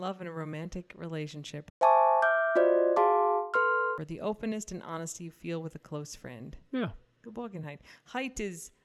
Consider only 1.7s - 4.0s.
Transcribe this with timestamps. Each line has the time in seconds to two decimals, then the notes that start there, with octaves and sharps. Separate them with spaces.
1.81 C5 E5 G#5 A5 C#6 D6
2.22 E5 D6 F6 G6
2.56 F4 F#4 C5 D5 D#5
2.96 F#4 G#4 F5 A5 C6 D6
3.54 A4 B4 C6 F6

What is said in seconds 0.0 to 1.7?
love in a romantic relationship